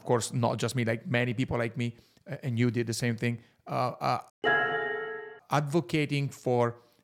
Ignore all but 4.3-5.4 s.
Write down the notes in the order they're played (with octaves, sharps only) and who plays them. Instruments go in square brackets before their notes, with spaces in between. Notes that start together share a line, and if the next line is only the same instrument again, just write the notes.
[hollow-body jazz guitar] G#4 A4 F5 [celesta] G#6 A#6 F#7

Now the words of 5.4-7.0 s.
advocating for